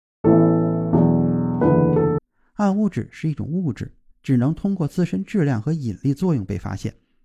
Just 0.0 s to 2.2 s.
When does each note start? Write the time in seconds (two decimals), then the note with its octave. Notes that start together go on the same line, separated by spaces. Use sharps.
0.24 A1 A2 E3 B3 A4
0.93 E2 B2 F#3 D4
1.61 F#1 E2 D3 A3 B4
1.96 A4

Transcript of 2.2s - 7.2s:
暗物质是一种物质，只能通过自身质量和引力作用被发现。